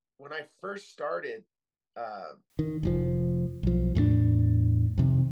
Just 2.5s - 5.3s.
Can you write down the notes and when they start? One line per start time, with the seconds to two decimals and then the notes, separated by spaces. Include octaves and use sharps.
2.59 D#3
2.83 F1 A2 F3
3.63 B1 F3
3.95 E2 A2 A3 D4
4.98 F2 C3 D#3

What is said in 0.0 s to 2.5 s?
when I first started uh,